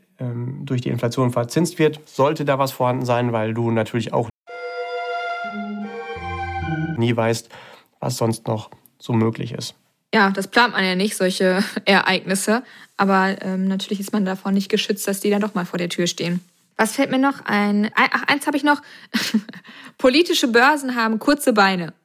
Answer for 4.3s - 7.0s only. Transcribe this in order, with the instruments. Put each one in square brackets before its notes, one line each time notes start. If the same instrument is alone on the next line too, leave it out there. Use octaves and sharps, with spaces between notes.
[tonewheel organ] B4 [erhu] F5
[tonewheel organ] G#3
[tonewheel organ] A#4 C#6 [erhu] G5
[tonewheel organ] F2 C6
D#3 E3 F#6